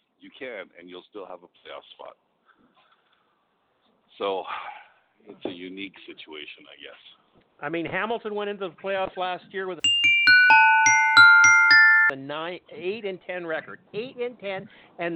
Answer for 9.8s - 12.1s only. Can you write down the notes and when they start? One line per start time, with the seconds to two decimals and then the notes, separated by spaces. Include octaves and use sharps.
9.84 F7
10.04 D7
10.27 F#6
10.50 A5
10.86 C7
11.17 F6
11.44 C7
11.71 A6